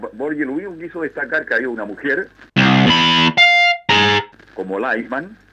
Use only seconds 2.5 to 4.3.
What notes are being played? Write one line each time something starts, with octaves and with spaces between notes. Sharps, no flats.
C2
E2 B5
F5
G#4 A#5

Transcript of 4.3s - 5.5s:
como Lightman,